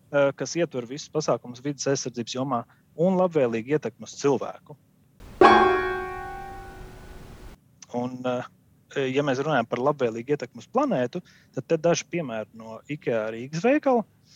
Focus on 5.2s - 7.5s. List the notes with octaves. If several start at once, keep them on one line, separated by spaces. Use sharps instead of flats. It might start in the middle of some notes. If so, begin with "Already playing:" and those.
F#4 F5 G5 G#5 C#6